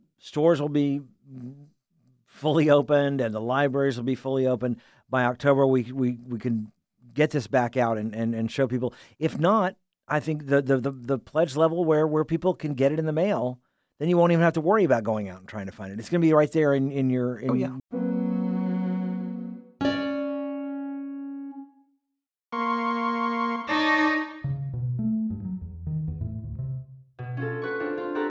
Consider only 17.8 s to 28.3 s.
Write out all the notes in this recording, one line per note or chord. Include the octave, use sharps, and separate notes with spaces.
F#3 A#3 C4 B4
C#4 D5
A#3 C6 C#6
D#4 C#5 D5 A5
C#3
B2
A3
G2
F#3
E2
D#3
E2
A2
D2
C3
B2
C#4 F4 A4
F#4 B4 C#6
C4 D4 F4 C5
F4 C6
F#4 G4 A4 B4 A#5 B5